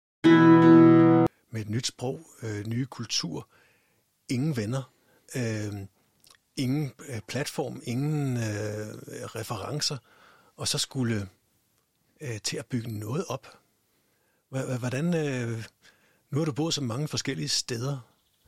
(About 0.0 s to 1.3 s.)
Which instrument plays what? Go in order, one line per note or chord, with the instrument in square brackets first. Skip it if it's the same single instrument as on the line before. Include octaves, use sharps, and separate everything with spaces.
[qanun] B2 E3 E4
B2
F#3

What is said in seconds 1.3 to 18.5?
med et nyt sprog, øh, nye kultur, ingen venner, øh, ingen øh, platform, ingen øh, referencer, og så skulle øh, til at bygge noget op. Hvordan, øh, nu har du boet så mange forskellige steder.